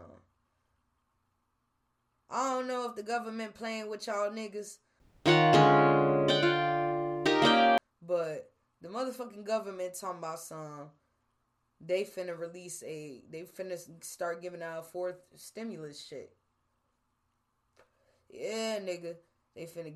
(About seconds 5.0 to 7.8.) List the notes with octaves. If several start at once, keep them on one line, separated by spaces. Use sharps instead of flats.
D#3 F4 C#5 F#5
D3 G#3 C#4
D5 F#5 G5
F4
D#4 G4 A#4
A#3 C#4 D5 G5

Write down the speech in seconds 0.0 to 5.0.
on. I don't know if the government playing with y'all niggas,